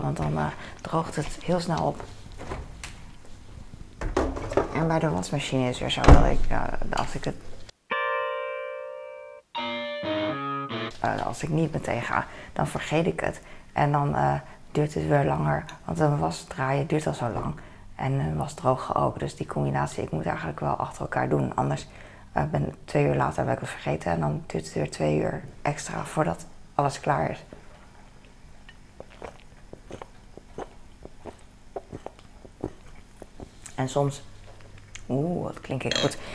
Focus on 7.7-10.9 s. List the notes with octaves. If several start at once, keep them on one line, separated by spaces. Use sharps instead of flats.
A#4 C5 D5
D5 A#5
G2 D#4
C#3
A#2 A3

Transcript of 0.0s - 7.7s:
Want dan uh, droogt het heel snel op. En bij de wasmachine is weer zo dat ik, als, ik het,